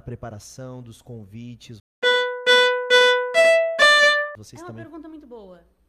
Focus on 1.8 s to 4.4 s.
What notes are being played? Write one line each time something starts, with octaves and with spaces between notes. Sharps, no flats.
B4
B4
B4
E5
D5